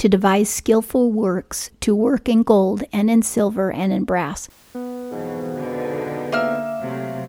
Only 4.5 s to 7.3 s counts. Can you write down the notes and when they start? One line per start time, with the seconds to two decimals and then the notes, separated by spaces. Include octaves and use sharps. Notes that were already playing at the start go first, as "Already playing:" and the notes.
4.75 B3
5.11 F2 G#2 B2 E3 F#3
5.56 D3 D#4
6.32 A#3 E5 F6
6.81 C3 F#3 A3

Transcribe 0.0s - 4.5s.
To devise skillful works, to work in gold and in silver and in brass.